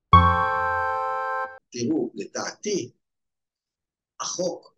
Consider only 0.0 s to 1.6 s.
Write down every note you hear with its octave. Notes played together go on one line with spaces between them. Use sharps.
F2 A4 C5 G5 C#6